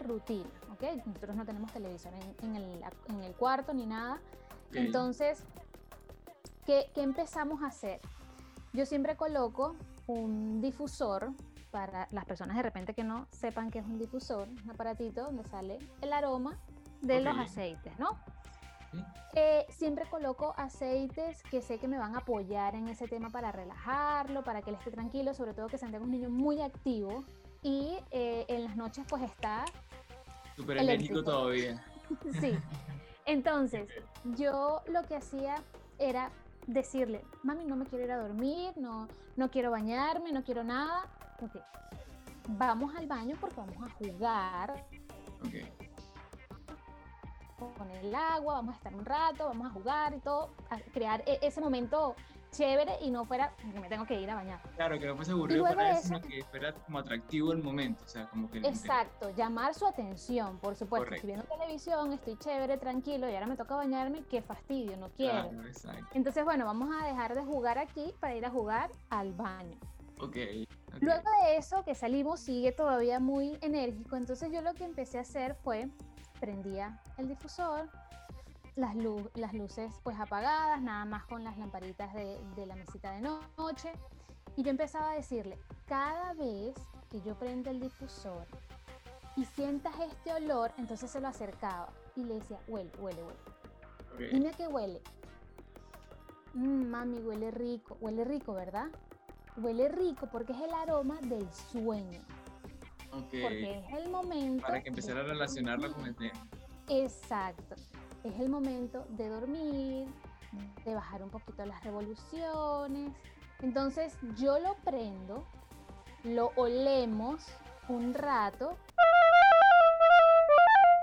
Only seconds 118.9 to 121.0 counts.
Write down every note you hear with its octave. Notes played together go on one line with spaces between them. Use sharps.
F5
E5
F5
E5
F5
G5
E5
G5
F5
E5
E5
F5
E5
D5
F5
A5
G5
F5